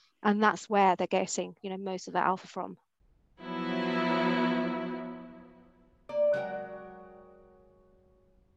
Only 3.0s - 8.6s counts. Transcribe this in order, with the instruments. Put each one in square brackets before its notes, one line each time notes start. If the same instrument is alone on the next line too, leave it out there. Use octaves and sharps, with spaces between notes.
[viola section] F3 F#3 B3 E4
[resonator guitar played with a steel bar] A#3 D5
F#3 G#3 F#4 A#4 F#5 G5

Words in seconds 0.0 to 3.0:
And that's where they're getting, you know, most of their alpha from.